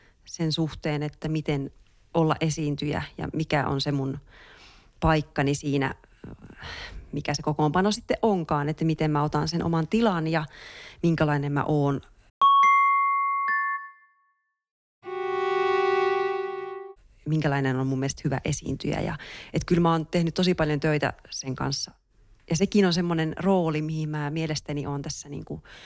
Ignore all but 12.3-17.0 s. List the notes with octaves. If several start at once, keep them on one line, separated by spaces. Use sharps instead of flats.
C#6
C7
A6
F#4 G4